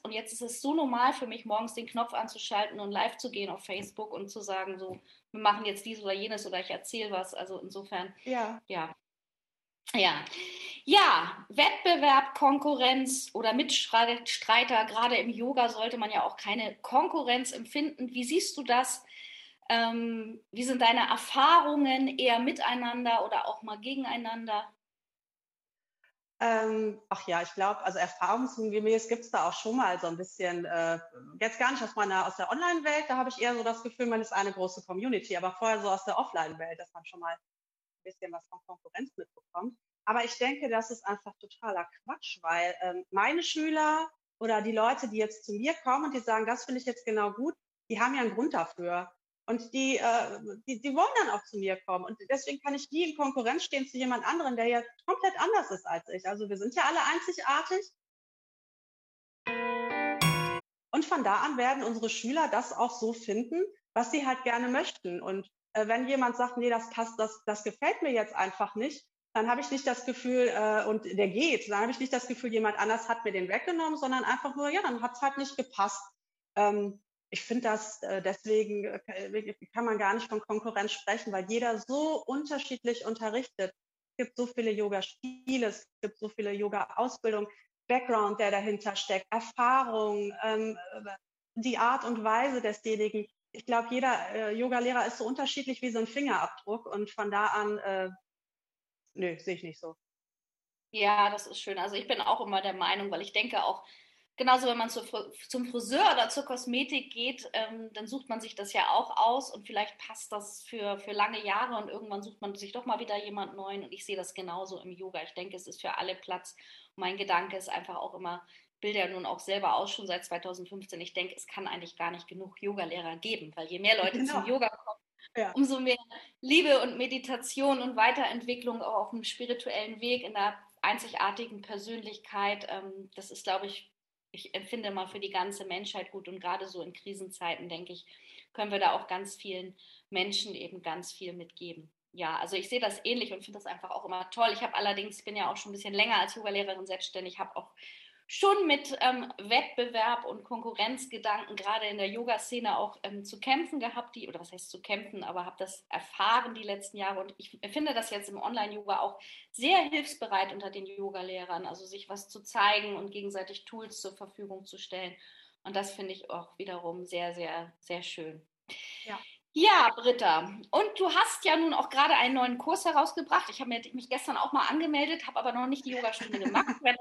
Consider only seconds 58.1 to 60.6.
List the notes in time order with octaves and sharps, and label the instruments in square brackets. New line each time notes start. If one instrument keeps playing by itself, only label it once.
[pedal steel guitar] A#3 B4
D4 G4
[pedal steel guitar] F4 B4 C#5 [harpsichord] C#6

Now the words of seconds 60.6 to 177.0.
Und von da an werden unsere Schüler das auch so finden, was sie halt gerne möchten. Und äh, wenn jemand sagt, nee, das passt, das, das gefällt mir jetzt einfach nicht, dann habe ich nicht das Gefühl, äh, und der geht, dann habe ich nicht das Gefühl, jemand anders hat mir den weggenommen, sondern einfach nur, ja, dann hat es halt nicht gepasst. Ähm, ich finde das äh, deswegen äh, kann man gar nicht von Konkurrenz sprechen, weil jeder so unterschiedlich unterrichtet. Es gibt so viele Yoga-Stile, es gibt so viele Yoga-Ausbildungen, Background, der dahinter steckt, Erfahrung, ähm, die Art und Weise desjenigen. Ich glaube, jeder äh, Yoga-Lehrer ist so unterschiedlich wie so ein Fingerabdruck und von da an, äh, nö, sehe ich nicht so. Ja, das ist schön. Also ich bin auch immer der Meinung, weil ich denke auch, Genauso, wenn man zu, zum Friseur oder zur Kosmetik geht, ähm, dann sucht man sich das ja auch aus und vielleicht passt das für, für lange Jahre und irgendwann sucht man sich doch mal wieder jemand Neuen und ich sehe das genauso im Yoga. Ich denke, es ist für alle Platz. Mein Gedanke ist einfach auch immer, bilde ja nun auch selber aus, schon seit 2015. Ich denke, es kann eigentlich gar nicht genug Yogalehrer geben, weil je mehr Leute genau. zum Yoga kommen, ja. umso mehr Liebe und Meditation und Weiterentwicklung auch auf dem spirituellen Weg in der einzigartigen Persönlichkeit. Ähm, das ist, glaube ich, ich empfinde mal für die ganze Menschheit gut und gerade so in Krisenzeiten, denke ich, können wir da auch ganz vielen Menschen eben ganz viel mitgeben. Ja, also ich sehe das ähnlich und finde das einfach auch immer toll. Ich habe allerdings, ich bin ja auch schon ein bisschen länger als Yoga-Lehrerin selbstständig, habe auch schon mit ähm, Wettbewerb und Konkurrenzgedanken gerade in der Yoga-Szene auch ähm, zu kämpfen gehabt, die, oder was heißt zu kämpfen, aber habe das erfahren die letzten Jahre und ich finde das jetzt im Online-Yoga auch sehr hilfsbereit unter den Yoga-Lehrern, also sich was zu zeigen und gegenseitig Tools zur Verfügung zu stellen. Und das finde ich auch wiederum sehr, sehr, sehr schön. Ja. Ja, Britta. Und du hast ja nun auch gerade einen neuen Kurs herausgebracht. Ich habe mich gestern auch mal angemeldet, habe aber noch nicht die Yogastunde gemacht, werde